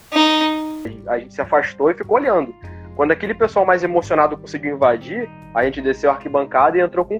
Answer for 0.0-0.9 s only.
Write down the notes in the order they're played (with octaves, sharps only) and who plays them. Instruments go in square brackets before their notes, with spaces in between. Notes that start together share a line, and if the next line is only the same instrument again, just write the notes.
[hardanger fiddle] D#4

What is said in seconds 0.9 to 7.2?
a gente se afastou e ficou olhando. Quando aquele pessoal mais emocionado conseguiu invadir, a gente desceu a arquibancada e entrou com